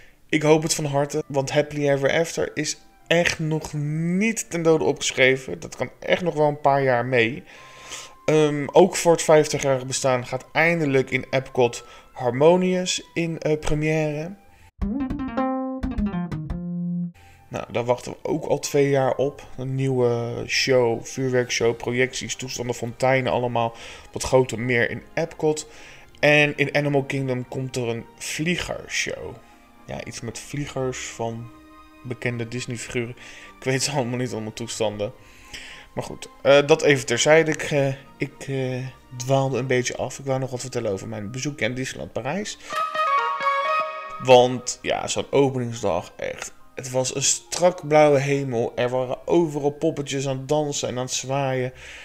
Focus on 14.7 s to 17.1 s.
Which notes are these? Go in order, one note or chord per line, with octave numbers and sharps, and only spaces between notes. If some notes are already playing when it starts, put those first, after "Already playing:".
G3
D4
C4
D4
C4
A#3
C4
C4
A#3
G#3
G3
F3
D#3
F3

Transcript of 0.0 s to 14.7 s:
Ik hoop het van harte, want Happily Ever After is echt nog niet ten dode opgeschreven. Dat kan echt nog wel een paar jaar mee. Um, ook voor het 50-jarig bestaan gaat eindelijk in Epcot Harmonious in uh, première.